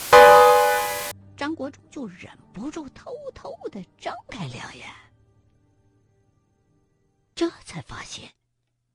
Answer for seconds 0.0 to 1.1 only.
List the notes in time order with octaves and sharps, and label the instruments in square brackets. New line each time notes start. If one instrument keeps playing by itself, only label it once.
[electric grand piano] B4 D5 G#5 C6 D#6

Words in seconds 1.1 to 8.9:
张国忠就忍不住偷偷的张开两眼，这才发现